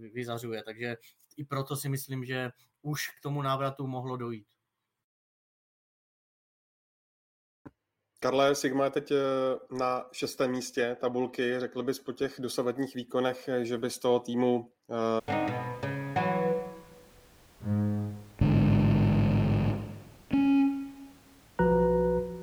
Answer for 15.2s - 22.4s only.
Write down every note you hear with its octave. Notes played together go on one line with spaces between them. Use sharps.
D3 C4 D#4
B2
C#3
E3 F#3 F#4
G#2
A1 G#2 D3
C#4
B1 F3 F#4 B4 A#5 F#6